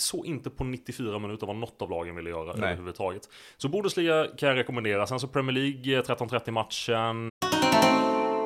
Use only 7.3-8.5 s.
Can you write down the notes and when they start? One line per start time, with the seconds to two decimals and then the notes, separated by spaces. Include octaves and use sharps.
7.42 F#4
7.52 D#4
7.62 C4
7.72 A3
7.82 C4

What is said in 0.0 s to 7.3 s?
Så inte på 94 minuter vad något av lagen ville göra Nej. överhuvudtaget. Så Bundesliga kan jag rekommendera. Sen så Premier League eh, 13.30 matchen.